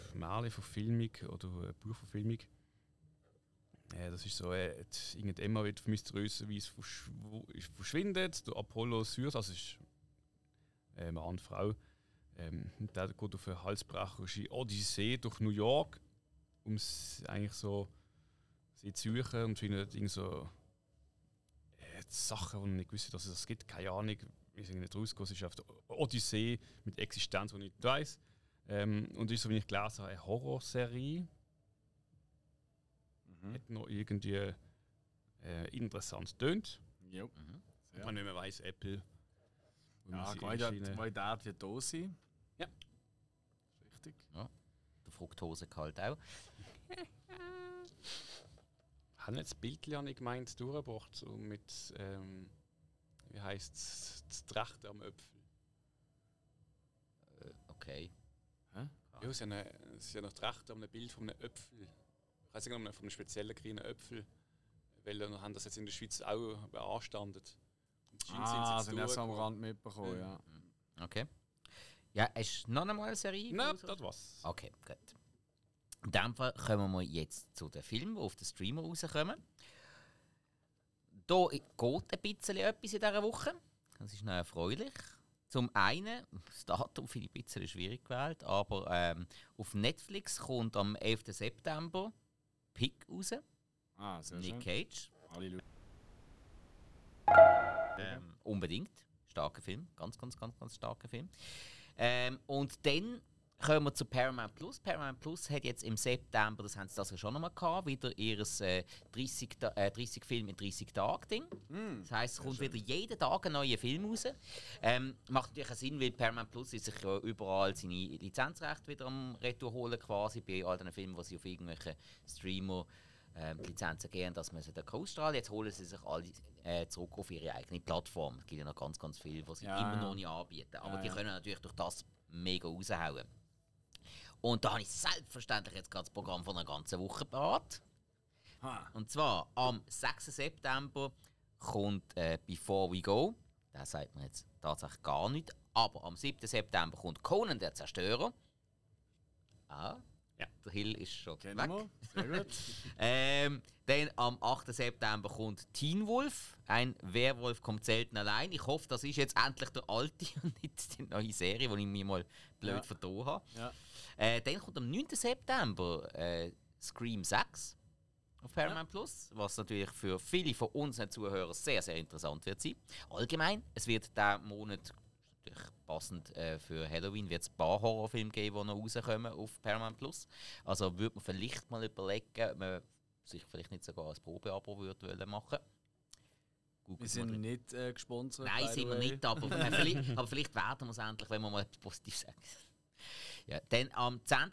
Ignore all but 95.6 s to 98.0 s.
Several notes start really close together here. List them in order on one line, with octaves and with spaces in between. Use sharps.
G#5 F5 F6 E5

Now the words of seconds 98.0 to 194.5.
Ähm, unbedingt. Starker Film. Ganz, ganz, ganz, ganz starker Film. Ähm, und dann kommen wir zu Paramount Plus. Paramount Plus hat jetzt im September, das haben sie das ja schon einmal gehabt, wieder ihr äh, 30, Ta- äh, 30 Film in 30 Tagen Ding. das heisst, es kommt wieder jeden Tag ein neuer Film raus. Ähm, macht natürlich auch Sinn, weil Paramount Plus ist sich ja überall seine Lizenzrechte wieder am Retour holen quasi bei all den Filmen, die sie auf irgendwelchen Streamer die Lizenzen geben, dass man sie dann ausstrahlen Jetzt holen sie sich alle äh, zurück auf ihre eigene Plattform. Es gibt ja noch ganz, ganz viel, was sie Ja, immer ja. noch nicht anbieten. Aber Ja, die können natürlich durch das mega raushauen. Und da habe ich selbstverständlich jetzt gerade das Programm von einer ganzen Woche parat. Ha. Und zwar am 6. September kommt äh, Before We Go. Da sagt man jetzt tatsächlich gar nicht. Aber am 7. September kommt Conan der Zerstörer. Ah, Ja. der Hill ist schon Kennen weg. Sehr gut. Ähm, dann am 8. September kommt Teen Wolf. Ein Werwolf kommt selten allein. Ich hoffe, das ist jetzt endlich der alte und nicht die neue Serie, die ich mir mal blöd Ja. habe. Ja. Äh, dann kommt am 9. September äh, Scream 6 auf Paramount Plus, was natürlich für viele von unseren Zuhörern sehr, sehr interessant wird sein. Allgemein, es wird diesen Monat natürlich passend äh, für Halloween wird es ein paar Horrorfilme geben, die noch rauskommen auf Paramount Plus. Also würde man vielleicht mal überlegen, ob man sich vielleicht nicht sogar als Probeabo würde wollen machen. Googelt Wir sind nicht äh, gesponsert. Nein, sind wir way. nicht, aber, äh, vielleicht, aber vielleicht werden wir es endlich, wenn wir mal etwas Positives sagen. Ja, dann am 10.